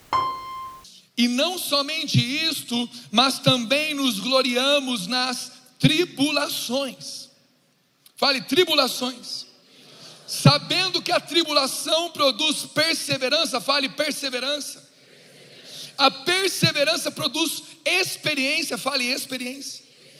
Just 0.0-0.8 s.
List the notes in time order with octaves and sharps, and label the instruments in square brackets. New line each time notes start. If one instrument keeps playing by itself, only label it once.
[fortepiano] C6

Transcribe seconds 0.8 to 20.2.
E não somente isto, mas também nos gloriamos nas tribulações. Fale, tribulações sabendo que a tribulação produz perseverança, fale perseverança. A perseverança produz experiência, fale experiência.